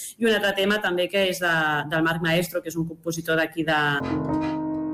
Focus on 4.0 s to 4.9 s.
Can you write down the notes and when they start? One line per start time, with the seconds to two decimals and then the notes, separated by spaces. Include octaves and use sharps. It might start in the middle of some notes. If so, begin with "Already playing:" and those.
Already playing: F1
4.10 D#3
4.29 D#4